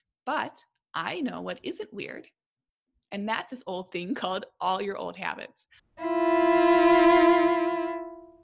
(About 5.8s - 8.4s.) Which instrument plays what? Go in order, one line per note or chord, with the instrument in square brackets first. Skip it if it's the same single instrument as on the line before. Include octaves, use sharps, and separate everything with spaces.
[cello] E4 F4